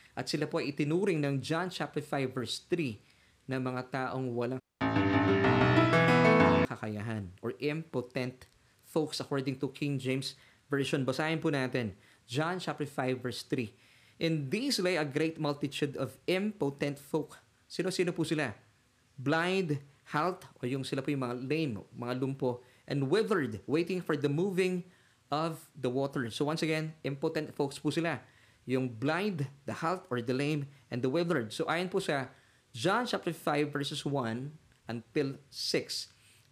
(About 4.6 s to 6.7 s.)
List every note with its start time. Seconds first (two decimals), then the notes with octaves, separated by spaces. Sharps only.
4.81 A1
4.96 G2
5.13 A1
5.28 G3
5.44 B1
5.61 B1
5.76 E4
5.93 E3
6.08 B3
6.24 A3
6.40 F#2